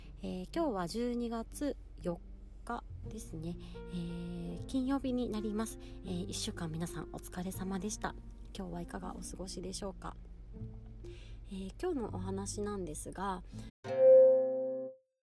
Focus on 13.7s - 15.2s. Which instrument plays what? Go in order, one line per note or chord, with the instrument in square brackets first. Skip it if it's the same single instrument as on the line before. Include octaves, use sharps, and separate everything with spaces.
[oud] C3 A#3 C4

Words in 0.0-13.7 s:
えー、今日は12月4 日ですね、え金曜日になります、え1週間皆さんお疲れ様でした。今日はいかがお過ごしでしょうか、え今日のお話なんですが、